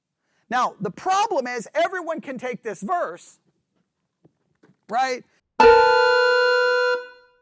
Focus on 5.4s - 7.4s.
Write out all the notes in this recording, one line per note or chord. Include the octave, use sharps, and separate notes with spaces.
A#4 B4 A5 F6